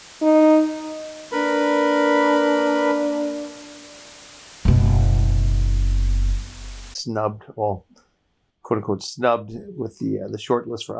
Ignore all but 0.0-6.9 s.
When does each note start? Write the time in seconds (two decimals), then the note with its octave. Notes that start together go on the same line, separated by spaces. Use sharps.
0.22 D#4
1.32 A#3 D4 A#4 B4 B5
4.65 F#1 B2